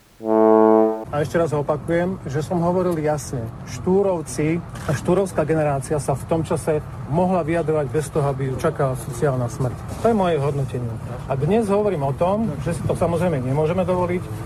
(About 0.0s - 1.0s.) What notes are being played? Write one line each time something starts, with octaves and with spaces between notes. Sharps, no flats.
A2